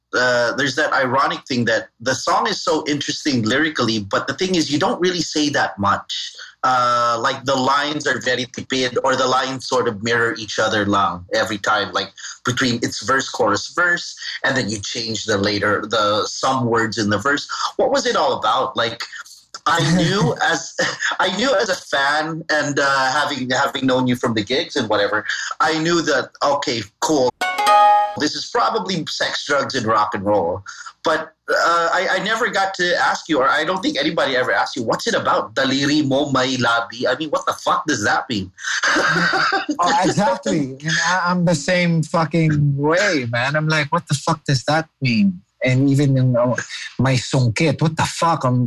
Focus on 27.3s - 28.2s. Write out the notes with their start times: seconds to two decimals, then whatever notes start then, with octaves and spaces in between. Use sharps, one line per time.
27.41 C#5 F#5
27.58 G#4
27.67 D#5 G#5